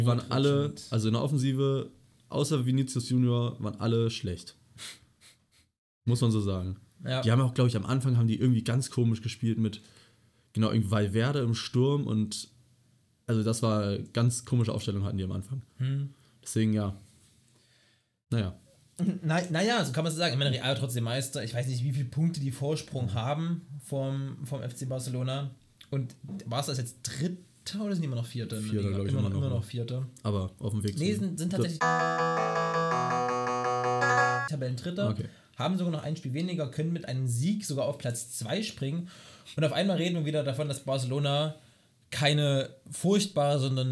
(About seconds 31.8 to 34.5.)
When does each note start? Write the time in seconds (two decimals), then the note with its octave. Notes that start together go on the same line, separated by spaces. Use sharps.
31.81 E3 B3
31.99 E3
32.18 E3
32.37 A2
32.56 E3
32.74 E3
32.91 B2
33.10 B2
33.29 B2
33.47 B2
33.64 B2
33.84 B2
34.01 B2 C#4
34.09 B3
34.17 B2 C#4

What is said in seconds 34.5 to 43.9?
Tabellendritter, Okay. haben sogar noch ein Spiel weniger, können mit einem Sieg sogar auf Platz 2 springen. Und auf einmal reden wir wieder davon, dass Barcelona keine furchtbare, sondern